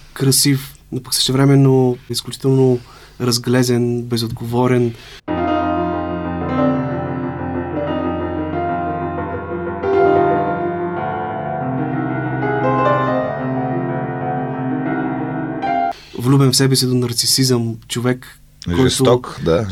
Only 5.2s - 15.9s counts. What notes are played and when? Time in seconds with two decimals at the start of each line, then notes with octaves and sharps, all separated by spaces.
5.28 F2 D#4
5.37 F4
5.44 F2 D#4
5.60 F2
5.77 F3
5.92 F2
6.09 F3
6.25 F2
6.41 D3
6.49 C4
6.58 F2 D4
6.74 C3
6.90 F2
7.06 F2
7.23 F2
7.39 F2
7.54 F2
7.71 D#3
7.76 D4
7.87 F2 D#4
8.04 F2
8.20 F2
8.36 D#3
8.53 D#3 F4
8.69 F2
8.85 D#3
9.01 F2
9.17 G2
9.33 G2
9.50 F3
9.66 G2
9.83 G2 G4
9.93 D3 F4
10.05 D#4
10.15 G2 F4
10.31 G2
10.48 F3
10.63 F3
10.80 F3
10.96 D2
11.12 D2
11.29 D2
11.45 D2
11.61 C3
11.77 D#3
11.93 C2
12.10 C2
12.25 C2
12.42 C2 G#4
12.58 C3
12.63 C5
12.75 D#3 C5
12.85 D5
12.91 C3
13.06 D2 D#5
13.23 D2
13.40 C3
13.56 D2
13.72 F3
13.88 D2
14.04 D2
14.21 D2
14.37 C3
14.53 C3
14.70 D#3
14.86 C2
15.01 C2
15.18 D#3
15.34 C2
15.51 D#3
15.62 G5
15.66 F5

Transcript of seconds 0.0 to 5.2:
красив, но пък същевременно изключително разглезен, безотговорен,